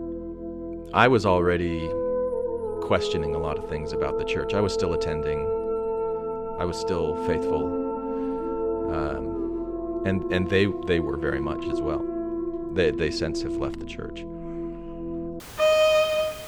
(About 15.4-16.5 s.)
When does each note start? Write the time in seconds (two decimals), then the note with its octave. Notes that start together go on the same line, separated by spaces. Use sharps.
15.59 D#5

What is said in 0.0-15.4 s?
I was already questioning a lot of things about the church. I was still attending. I was still faithful, um, and and they they were very much as well. They they since have left the church.